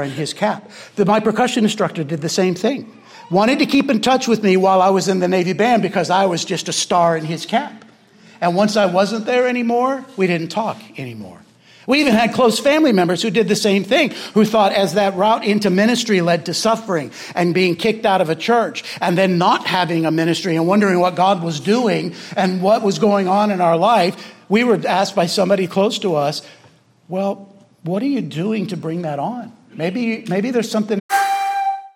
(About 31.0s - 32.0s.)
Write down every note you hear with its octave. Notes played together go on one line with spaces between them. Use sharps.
G5